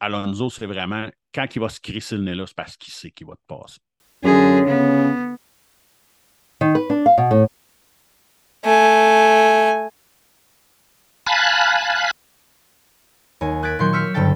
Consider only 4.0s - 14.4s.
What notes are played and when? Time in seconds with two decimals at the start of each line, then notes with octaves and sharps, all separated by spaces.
4.24 F#2 D3 C#4 G#4
4.67 C#3 B3
6.61 D#3
6.75 B4
6.90 D4
7.06 F5
7.18 B2
7.31 A2
8.65 A3 G#5
11.27 F5 G#5 A5 B5 F#6
13.41 D#2 C#5 G#5
13.63 D#6 F#6 G#6 A6 B6 D7
13.79 A#2 D#3 F#3 C6 C#6 G6
13.93 C#6 E6 F6 G6 B6 C#7
14.14 F#1 G2 D3 A4 G5 A6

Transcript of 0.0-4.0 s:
Alonso, c'est vraiment quand il va se crisser le nez là, c'est parce qu'il sait qu'il va te passer.